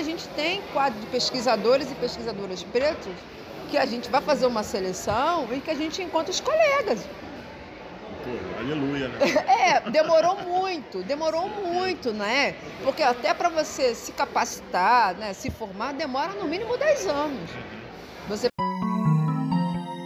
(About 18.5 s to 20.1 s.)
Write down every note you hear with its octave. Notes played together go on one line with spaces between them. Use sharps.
F#3 B5
A3
D#3
C4
F3 A#5
F3